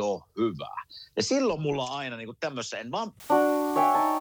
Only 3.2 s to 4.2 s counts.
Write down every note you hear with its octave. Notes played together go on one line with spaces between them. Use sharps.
D4 F#4
C#5 E5 G5 G#5
D#4 A5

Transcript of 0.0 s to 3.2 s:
ole hyvä. Ja silloin mulla on aina niin tämmössä, en vaan